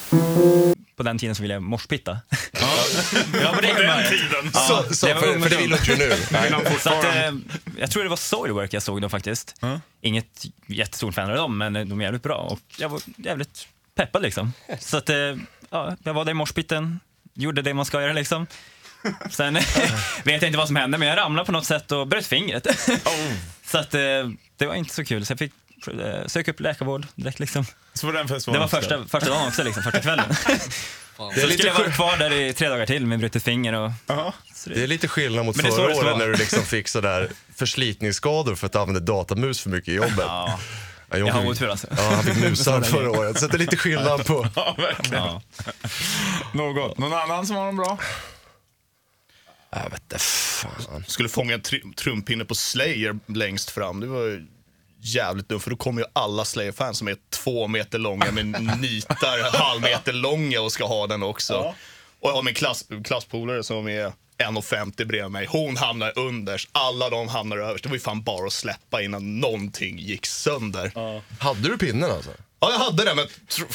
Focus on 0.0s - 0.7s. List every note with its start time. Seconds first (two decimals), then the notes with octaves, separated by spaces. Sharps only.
0.12 E3
0.36 F3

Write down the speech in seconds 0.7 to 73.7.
på den tiden så ville jag morspitta. Ja, ja på det humöret. tiden. Ja, Så, så, det var för, för det vill du inte nu. Så att, eh, jag tror det var Soilwork jag såg då faktiskt. Inget jättestort fan av dem, men de är jävligt bra och jag var jävligt peppad liksom. Så att, eh, ja, jag var där i morspitten, gjorde det man ska göra liksom. Sen vet jag inte vad som hände, men jag ramlade på något sätt och bröt fingret. Så att eh, det var inte så kul, så jag fick eh, söka upp läkarvård direkt liksom. Så var den Det var första, första dagen också, liksom, första kvällen. Det är Så skulle lite jag vara kvar där i tre dagar till med brutet finger och... Det är lite skillnad mot förra året vara. när du liksom fick sådär förslitningsskador för att du använde datamus för mycket i jobbet. Ja, Ja, jag har otur alltså. Ja, han fick musar förra året. Så det är lite skillnad på... ja, verkligen. Ja. Något. Någon annan som har dem bra? Jag vet inte fan. Skulle fånga en tr- trumpinne på Slayer längst fram. Det var ju jävligt dumt, för då kommer ju alla Slayer-fans som är två meter långa med nitar halv meter långa och ska ha den också. Och jag har min klass, klasspolare som är 1,50 bredvid mig. Hon hamnar underst, alla de hamnar överst. Det var ju fan bara att släppa innan någonting gick sönder. Ja, Hade du pinnen alltså? Jag hade den, men